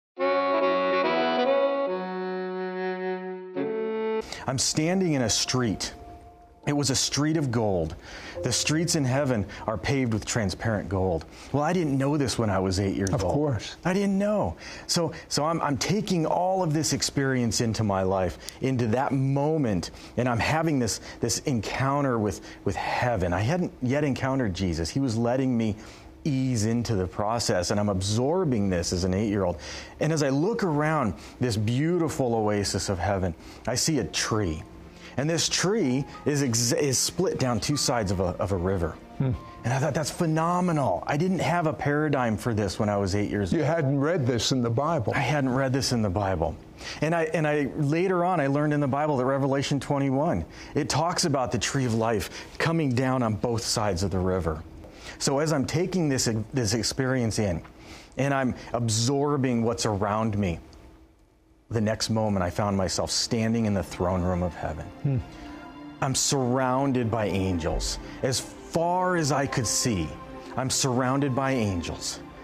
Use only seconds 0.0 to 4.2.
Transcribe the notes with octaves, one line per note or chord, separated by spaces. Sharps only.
C#4 F#4
E4
C#4 F#4
F#4
B3 E4
B3
C#4
F#3
C#3 F#3 A3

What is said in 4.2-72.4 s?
I'm standing in a street it was a street of gold. The streets in heaven are paved with transparent gold. Well, I didn't know this when I was eight years of old. Of course. I didn't know. So, so I'm, I'm taking all of this experience into my life, into that moment, and I'm having this, this encounter with, with heaven. I hadn't yet encountered Jesus. He was letting me ease into the process and I'm absorbing this as an eight year old. And as I look around this beautiful oasis of heaven, I see a tree. And this tree is, ex- is split down two sides of a, of a river. Hmm. And I thought that's phenomenal. I didn't have a paradigm for this when I was eight years you old. You hadn't read this in the Bible. I hadn't read this in the Bible. And I and I later on I learned in the Bible that Revelation 21 it talks about the tree of life coming down on both sides of the river. So as I'm taking this this experience in and I'm absorbing what's around me, the next moment, I found myself standing in the throne room of heaven. Hmm. I'm surrounded by angels. As far as I could see, I'm surrounded by angels.